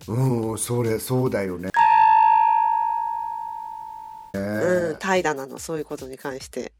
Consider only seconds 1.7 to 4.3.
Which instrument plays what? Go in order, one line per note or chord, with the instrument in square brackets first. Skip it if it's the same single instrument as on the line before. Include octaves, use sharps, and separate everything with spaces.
[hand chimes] A5 A#5 G#6